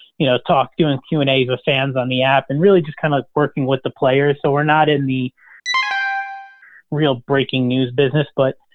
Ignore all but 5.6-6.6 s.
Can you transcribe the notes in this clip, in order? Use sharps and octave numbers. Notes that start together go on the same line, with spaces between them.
B6
C6
G#5
G5